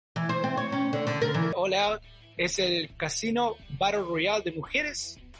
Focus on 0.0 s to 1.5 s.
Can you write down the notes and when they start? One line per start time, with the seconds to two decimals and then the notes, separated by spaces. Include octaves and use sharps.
0.16 E3
0.29 C5
0.44 C4
0.57 C#5
0.72 C#4
0.93 D3
1.07 D3
1.22 A#4
1.34 E3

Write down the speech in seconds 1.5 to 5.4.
Oleado es el Casino Battle Royale de mujeres,